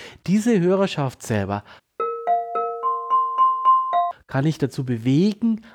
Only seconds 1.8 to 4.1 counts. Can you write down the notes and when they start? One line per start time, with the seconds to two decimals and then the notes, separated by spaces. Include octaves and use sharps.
2.00 A#4
2.27 F5
2.55 A#4
2.83 C6
3.10 C6
3.38 C6
3.65 C6
3.93 F5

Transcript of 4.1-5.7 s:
kann ich dazu bewegen,